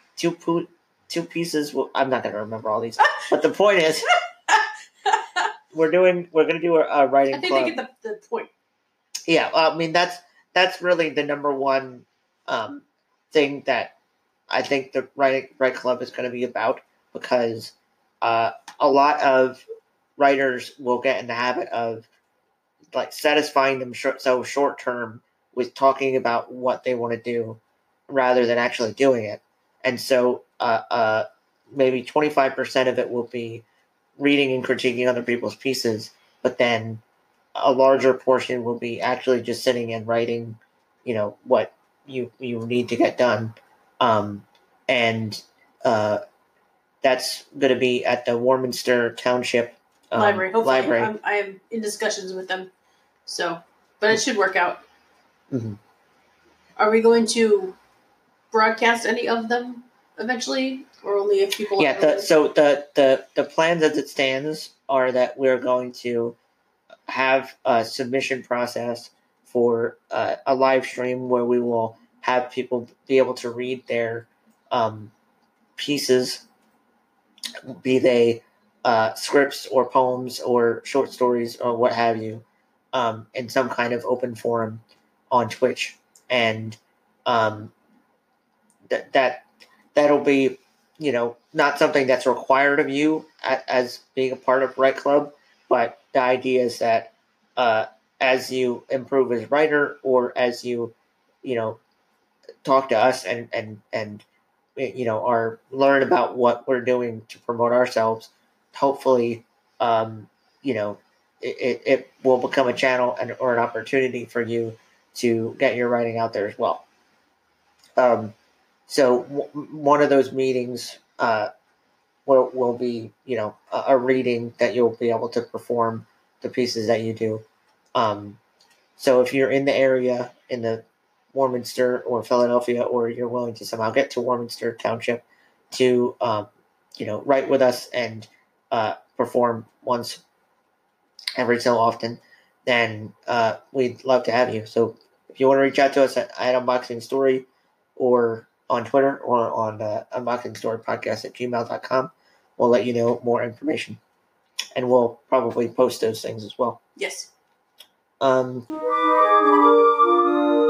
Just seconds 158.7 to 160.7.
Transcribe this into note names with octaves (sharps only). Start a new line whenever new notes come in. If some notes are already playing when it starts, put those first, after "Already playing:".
Already playing: D#4
B4
D6
D#4
D6
G#4
D4 D6
B5
A#4 D6
D4
F4
D4 D#6
A#4